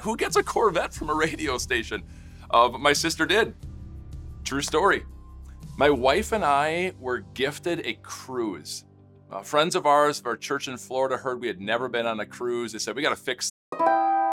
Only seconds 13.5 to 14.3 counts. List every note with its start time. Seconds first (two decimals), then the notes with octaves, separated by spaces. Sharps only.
13.72 D#5
13.79 E4
13.86 G5